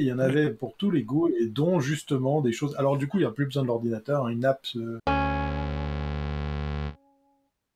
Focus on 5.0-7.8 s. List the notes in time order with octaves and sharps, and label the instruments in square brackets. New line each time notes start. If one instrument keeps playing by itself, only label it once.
[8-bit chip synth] D2 [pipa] C#4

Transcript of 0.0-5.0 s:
Il y en avait pour tous les goûts et dont justement des choses. Alors du coup, il n'y a plus besoin de l'ordinateur. Hein. Une app